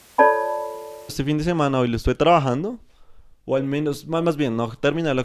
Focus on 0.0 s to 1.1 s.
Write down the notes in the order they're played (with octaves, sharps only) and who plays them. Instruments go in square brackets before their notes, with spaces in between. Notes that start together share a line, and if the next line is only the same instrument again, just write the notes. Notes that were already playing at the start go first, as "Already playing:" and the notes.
[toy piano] F4 A4 C#5 D5 A5 B5